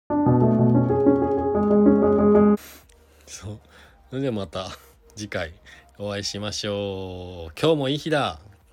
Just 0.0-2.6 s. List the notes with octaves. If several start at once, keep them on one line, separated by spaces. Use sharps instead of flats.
D4
B2
A3
B2
C#4
G#4
C#4
G#4
G#4
G#3
G#3
C#4
G#3
G#3
G#3